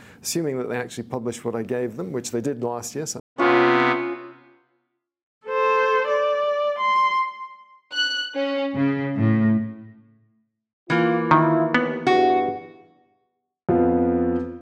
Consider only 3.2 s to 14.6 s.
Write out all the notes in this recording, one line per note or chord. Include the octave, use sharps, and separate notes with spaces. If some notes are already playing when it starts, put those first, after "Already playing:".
C3 B3 C#4 F4
A4 C5
D5
C6
F#6
C#4
C#3
A2
E3 A#3 F4
D#3 E4 F4
D#2 B3
E2 G2 F#4
F2 F3 B3 F4